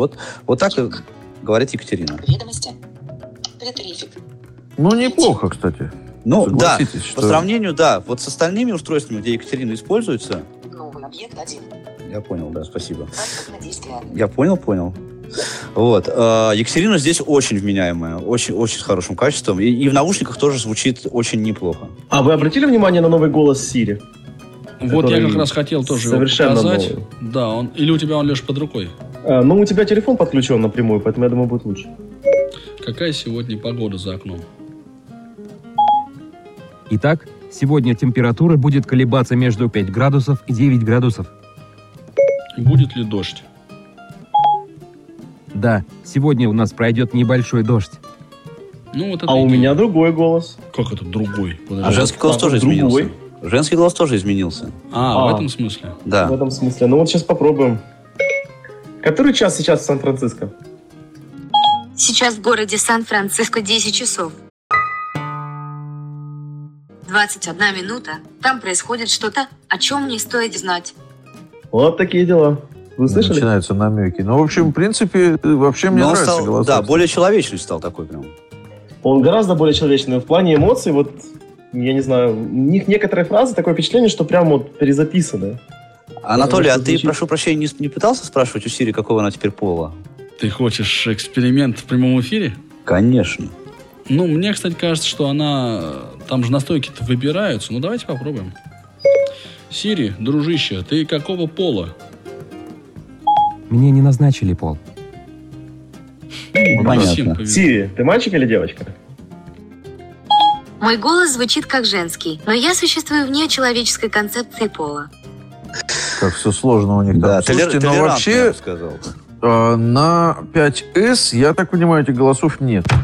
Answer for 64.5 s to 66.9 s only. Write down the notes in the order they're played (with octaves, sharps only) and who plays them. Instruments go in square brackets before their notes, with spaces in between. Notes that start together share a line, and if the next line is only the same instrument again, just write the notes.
[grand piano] D#6 B6
[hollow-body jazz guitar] D3